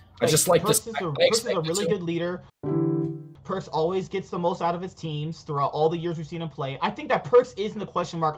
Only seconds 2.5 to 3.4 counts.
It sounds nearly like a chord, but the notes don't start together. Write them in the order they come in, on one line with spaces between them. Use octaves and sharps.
D3 G4 E4 E3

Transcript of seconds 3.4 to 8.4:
Perkz always gets the most out of his teams throughout all the years we've seen him play. I think that Perkz isn't the question mark.